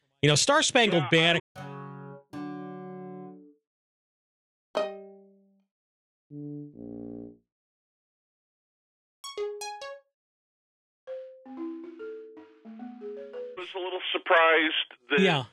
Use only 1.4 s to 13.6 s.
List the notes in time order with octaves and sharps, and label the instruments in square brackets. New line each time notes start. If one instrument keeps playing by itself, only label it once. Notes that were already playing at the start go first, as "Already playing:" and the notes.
[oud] C#3 F#3
[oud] D3 [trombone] F#3 [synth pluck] D4
[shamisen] G3 D#5
[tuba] D3
A#1
[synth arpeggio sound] C#6
G#4
G#5
C#5
[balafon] C5
C4
E4
F4
A4
D#4
A3
B3
G#4
C#5
B4